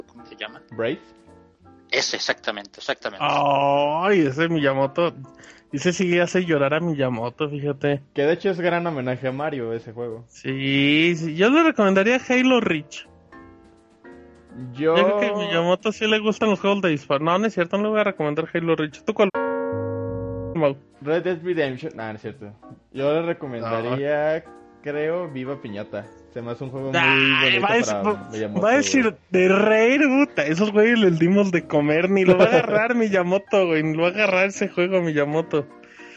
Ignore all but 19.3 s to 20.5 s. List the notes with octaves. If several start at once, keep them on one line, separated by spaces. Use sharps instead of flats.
C4 A#4 C#5
G#2
A#1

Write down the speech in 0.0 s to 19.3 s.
cómo se llama. Brave. Ese, exactamente, exactamente. Ay, ese Miyamoto. Dice si hace llorar a Miyamoto, fíjate. Que de hecho es gran homenaje a Mario ese juego. Sí, sí, yo le recomendaría Halo Reach. Yo... Yo creo que a Miyamoto sí le gustan los juegos de disparo. No, no es cierto, no le voy a recomendar Halo Reach. ¿Tú cuál,